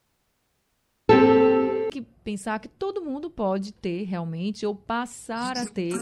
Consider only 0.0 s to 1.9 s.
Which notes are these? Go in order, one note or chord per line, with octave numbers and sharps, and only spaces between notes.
C4 G4 A4